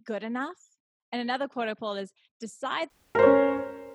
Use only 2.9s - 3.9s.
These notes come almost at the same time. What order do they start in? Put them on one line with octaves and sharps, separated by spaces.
A#4 C5 C#5 C#4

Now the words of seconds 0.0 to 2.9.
good enough. And another quote I pulled is decide